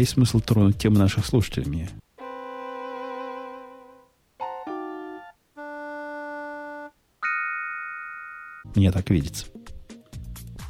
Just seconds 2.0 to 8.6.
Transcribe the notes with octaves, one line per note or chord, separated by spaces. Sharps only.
C4 B4
C5 F#5 A5 A#5
D#4 F#4 F5 G5 A5 D6
D4
D#6 F6 F#6 A#6 C#7 D#7